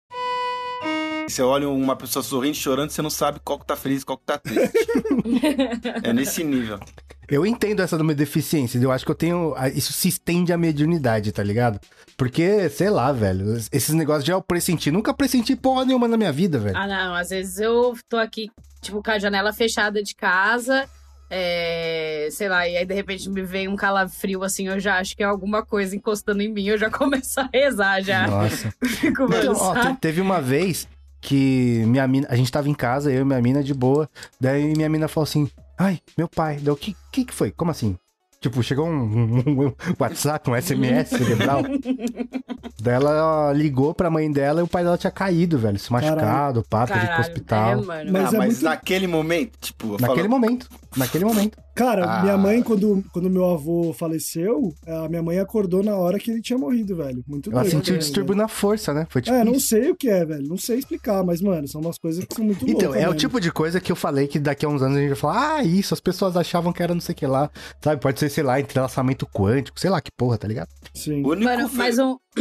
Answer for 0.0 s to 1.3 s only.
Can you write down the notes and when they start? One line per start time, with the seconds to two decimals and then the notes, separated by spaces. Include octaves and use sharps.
0.14 B4
0.82 D#4